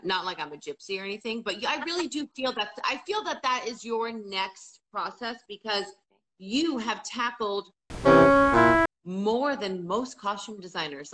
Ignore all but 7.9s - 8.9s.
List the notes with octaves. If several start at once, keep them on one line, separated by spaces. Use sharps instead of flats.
C3 E3 C#4
A#2 E4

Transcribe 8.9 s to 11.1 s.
more than most costume designers.